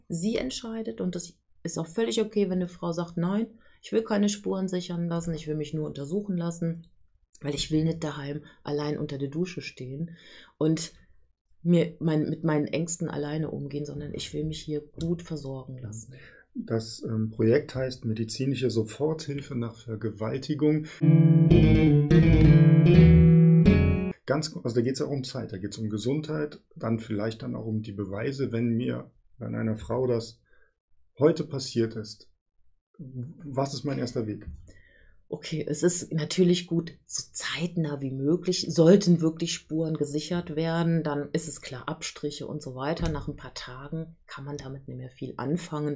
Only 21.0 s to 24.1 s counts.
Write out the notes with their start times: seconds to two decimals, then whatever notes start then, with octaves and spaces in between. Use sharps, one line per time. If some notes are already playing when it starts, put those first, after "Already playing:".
Already playing: D3 E3
21.50 A#1 A2 D#3 F3
21.62 D#3
21.75 D#3
21.86 D3
22.11 D#3 F3
22.22 A#1 G#2 E3
22.33 D#3
22.44 D3 E3
22.86 F3
22.93 F1 D#2 D3 E3 F#3
23.65 F1 F2 D3 F#3 G#3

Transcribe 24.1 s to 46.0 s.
Ganz, also da geht es auch um Zeit, da geht es um Gesundheit, dann vielleicht dann auch um die Beweise, wenn mir, wenn einer Frau das heute passiert ist. Was ist mein erster Weg? Okay, es ist natürlich gut, so zeitnah wie möglich, sollten wirklich Spuren gesichert werden, dann ist es klar, Abstriche und so weiter. Nach ein paar Tagen kann man damit nicht mehr viel anfangen.